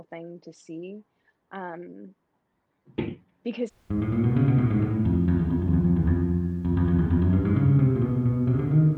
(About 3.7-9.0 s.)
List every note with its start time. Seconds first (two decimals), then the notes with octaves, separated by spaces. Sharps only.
3.90 G#2
4.02 A2
4.12 A#2
4.24 B2
4.36 C#3
4.48 B2
4.58 A2
4.71 G#2
4.82 A2
5.05 F2
5.28 F2
5.39 E2
5.50 F2
5.62 F#2
5.68 E2
5.73 F2
5.84 F2
5.96 E2
6.07 F2
6.65 F2
6.77 F2
6.88 F2
6.99 E2
7.10 F2
7.22 F#2
7.33 G2
7.45 G#2
7.56 C#3
7.79 C3
7.95 A#2
8.02 B2
8.26 B2
8.47 C3
8.54 C#3
8.59 D3
8.71 D#3